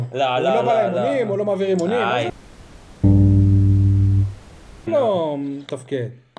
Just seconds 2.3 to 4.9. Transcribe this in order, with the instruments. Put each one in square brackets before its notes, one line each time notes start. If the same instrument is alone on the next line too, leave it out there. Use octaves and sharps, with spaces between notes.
[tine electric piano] A#1 G2